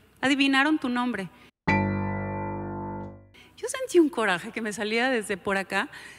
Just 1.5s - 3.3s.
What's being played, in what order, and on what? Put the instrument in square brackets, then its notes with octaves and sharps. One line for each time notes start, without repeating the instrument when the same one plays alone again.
[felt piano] G1 A5 B6 D7